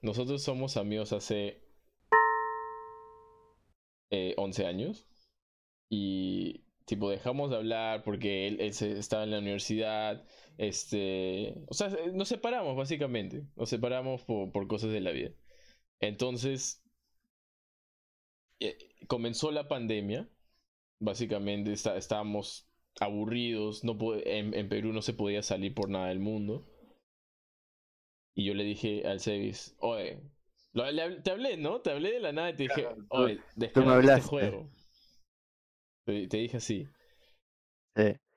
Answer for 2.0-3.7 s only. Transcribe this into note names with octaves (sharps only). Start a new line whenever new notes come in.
A4 A#5 C6 E6 A6 A#6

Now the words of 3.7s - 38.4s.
eh, 11 años y tipo dejamos de hablar porque él, estaba en la universidad, este, o sea, nos separamos básicamente, nos separamos por, por cosas de la vida. Entonces, eh, comenzó la pandemia, básicamente estábamos aburridos, no en, Perú no se podía salir por nada del mundo. Y yo le dije al Sevis, oye, te hablé, ¿no? Te hablé de la nada y te dije, oye, descarga este juego. Te, dije así. Sí.